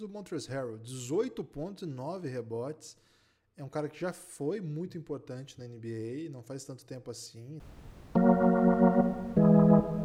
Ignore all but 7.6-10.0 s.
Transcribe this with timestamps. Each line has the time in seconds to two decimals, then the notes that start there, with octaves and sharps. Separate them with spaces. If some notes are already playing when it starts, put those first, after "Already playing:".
8.15 F#3 A#3
9.37 E3 G#3